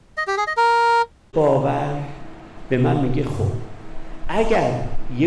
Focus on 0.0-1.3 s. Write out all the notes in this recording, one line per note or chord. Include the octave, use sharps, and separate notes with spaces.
D#5
G4
G#4
D#5
A#4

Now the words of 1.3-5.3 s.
باور به من میگه خب اگر یه